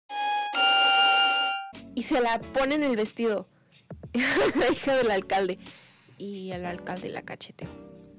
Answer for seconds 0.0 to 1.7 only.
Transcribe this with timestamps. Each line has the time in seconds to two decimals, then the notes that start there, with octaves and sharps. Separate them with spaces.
0.12 G#5
0.55 G5 F6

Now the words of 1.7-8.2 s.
y se la pone en el vestido. la hija del alcalde. Y el alcalde la cacheteó.